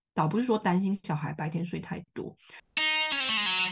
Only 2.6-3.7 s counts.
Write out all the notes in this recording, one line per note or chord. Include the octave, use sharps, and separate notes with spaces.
D#4
C#4
C4
A3
G#3
F#3